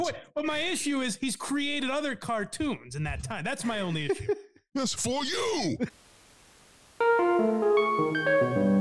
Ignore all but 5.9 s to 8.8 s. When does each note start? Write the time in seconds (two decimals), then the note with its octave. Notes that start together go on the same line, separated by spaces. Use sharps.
7.00 A#4
7.19 F4
7.39 A3
7.62 G#4
7.77 C#6
7.98 D#3
8.15 G6
8.26 C#5
8.41 B2
8.56 G2